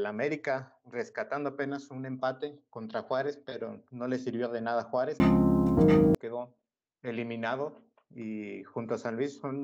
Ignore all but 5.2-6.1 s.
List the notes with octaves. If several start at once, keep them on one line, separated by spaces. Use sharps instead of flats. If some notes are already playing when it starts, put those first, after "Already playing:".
Already playing: C#2 C#3 F3 G#3 C4
G#1 F#2 D#3 A#3